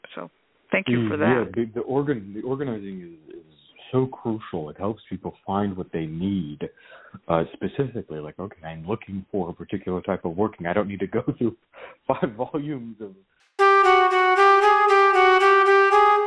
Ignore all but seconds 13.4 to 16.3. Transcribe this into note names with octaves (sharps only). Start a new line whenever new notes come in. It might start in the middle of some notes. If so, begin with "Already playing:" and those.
G4
F#4
F#4
G4
G#4
G4
F#4
G4
G4
G#4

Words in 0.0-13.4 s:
So thank you for that. Yeah, the, the organ the organizing is, is so crucial. It helps people find what they need uh, specifically. Like, okay, I'm looking for a particular type of working. I don't need to go through five volumes of